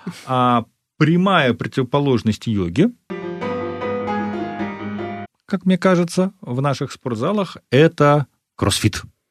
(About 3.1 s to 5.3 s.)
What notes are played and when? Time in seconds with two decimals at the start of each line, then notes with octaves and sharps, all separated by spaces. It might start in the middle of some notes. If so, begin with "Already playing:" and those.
Already playing: F3 G3 G4
3.22 F3
3.41 G2 B3 B4
3.61 F3
3.81 G#2 B3 B4
4.01 G#2
4.07 G#3 G#4
4.20 G#2
4.33 F4
4.40 D#3
4.59 G3 D#4
4.79 G#2
4.98 G3 F4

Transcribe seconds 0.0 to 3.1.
А прямая противоположность йоги,